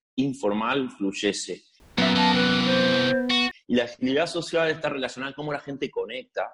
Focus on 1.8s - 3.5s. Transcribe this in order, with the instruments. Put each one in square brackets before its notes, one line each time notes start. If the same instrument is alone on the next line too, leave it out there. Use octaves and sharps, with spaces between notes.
[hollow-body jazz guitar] F#2 E5 [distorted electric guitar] A#2 [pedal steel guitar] B3
[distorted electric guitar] A#3 D#5 [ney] A5
[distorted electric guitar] C3 E3 [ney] B4
[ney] C5
[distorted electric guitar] F#4